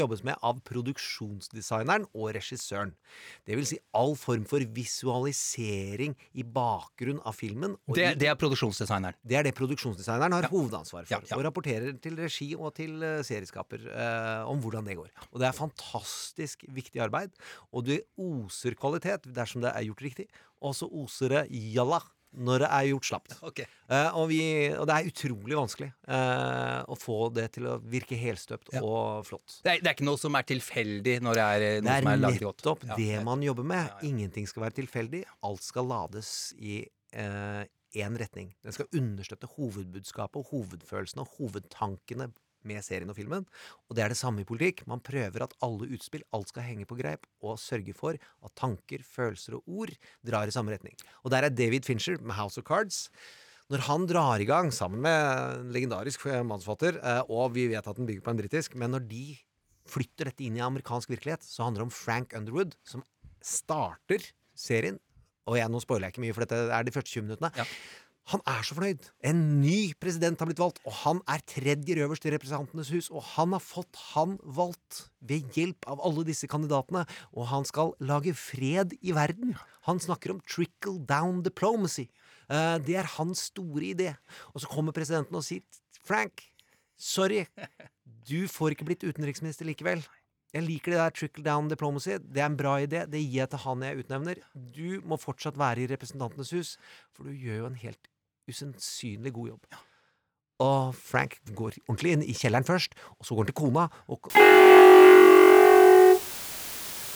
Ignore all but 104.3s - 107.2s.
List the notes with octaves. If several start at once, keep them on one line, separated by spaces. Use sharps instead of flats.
F#4 G#4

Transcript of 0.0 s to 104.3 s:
jobbes med av produksjonsdesigneren og regissøren. Det vil si all form for visualisering i bakgrunn av filmen. Det, det er produksjonsdesigneren. det er det produksjonsdesigneren har hovedansvar for. Ja, ja. Og rapporterer til regi og til eh, serieskaper eh, om hvordan det går. Og det er fantastisk viktig arbeid, og det oser kvalitet dersom det er gjort riktig, og så oser det jalla når det er gjort slapt. Okay. Uh, og, vi, og det er utrolig vanskelig uh, å få det til å virke helstøpt Ja. og flott. Det er, det er ikke noe som er tilfeldig når det er noe Det er som er lagd godt. nettopp det man jobber med. Ja, ja. Ingenting skal være tilfeldig. Alt skal lades i én retning. Den skal understøtte hovedbudskapet og hovedfølelsene og hovedtankene med serien og filmen. Og det er det samme i politikk. Man prøver at alle utspill, alt skal henge på greip, og sørge for at tanker, følelser og ord drar i samme retning. Og der er David Fincher med House of Cards. Når han drar i gang, sammen med en legendarisk mannsfatter, eh, og vi vet at den bygger på en britisk, men når de flytter dette inn i amerikansk virkelighet, så handler det om Frank Underwood, som starter serien. Og jeg, nå spoiler jeg ikke mye, for dette er de første 20 minuttene. Ja. Han er så fornøyd. En ny president har blitt valgt, og han er tredje øverst i Representantenes hus, og han har fått han valgt ved hjelp av alle disse kandidatene, og han skal lage fred i verden. Han snakker om trickle down diplomacy. Eh, det er hans store idé. Og så kommer presidenten og sier Frank, sorry, du får ikke blitt utenriksminister likevel. Jeg liker det der trickle down diplomacy. Det er en bra idé. Det gir jeg til han jeg utnevner. Du må fortsatt være i Representantenes hus, for du gjør jo en helt usannsynlig god jobb. Og Frank går ordentlig inn i kjelleren først, og så går han til kona, og